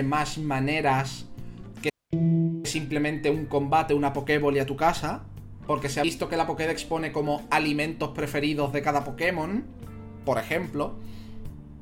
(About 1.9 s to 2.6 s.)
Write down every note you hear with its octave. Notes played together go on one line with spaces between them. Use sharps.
E3